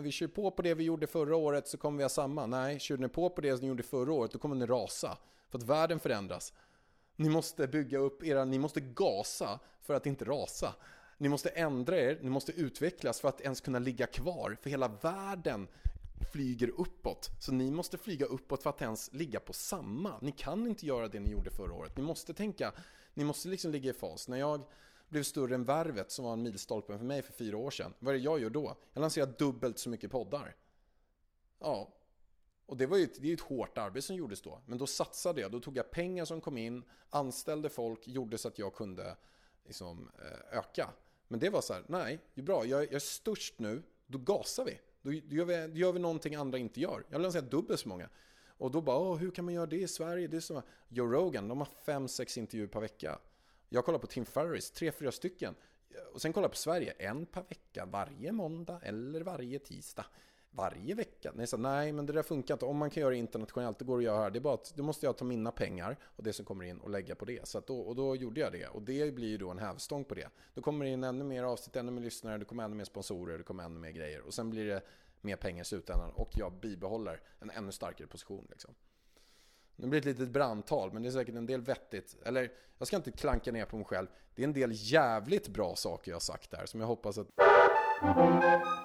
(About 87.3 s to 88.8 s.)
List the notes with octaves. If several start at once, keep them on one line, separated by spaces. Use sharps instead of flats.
G4 G#4 A#4 B4 D5 E5
A5
F#2 C4 D4
E3 F3 C4
F3 C5 G#5
D#6